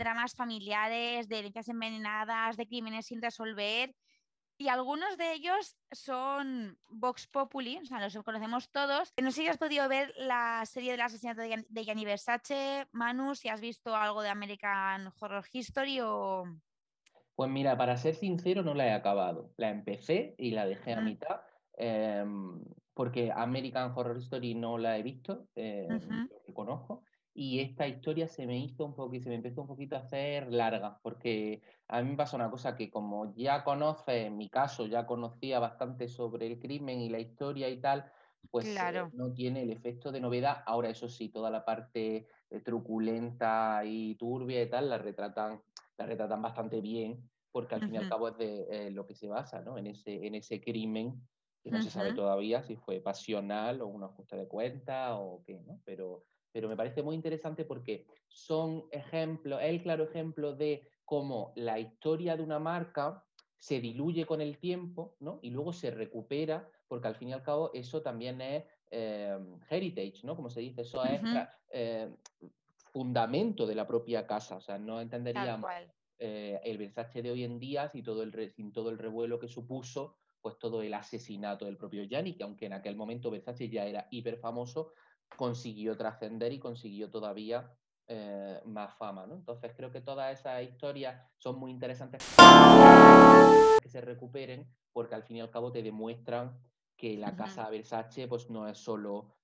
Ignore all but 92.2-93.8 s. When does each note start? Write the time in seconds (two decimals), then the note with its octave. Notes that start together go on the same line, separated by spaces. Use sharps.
92.39 D1 D3 F4
92.73 C#4 A4